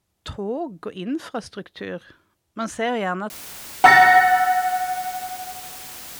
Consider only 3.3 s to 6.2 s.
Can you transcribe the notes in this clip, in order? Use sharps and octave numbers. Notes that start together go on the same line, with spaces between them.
F#5 E6 A6 A#6 C#7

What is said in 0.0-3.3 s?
tog og infrastruktur. Man ser gjerne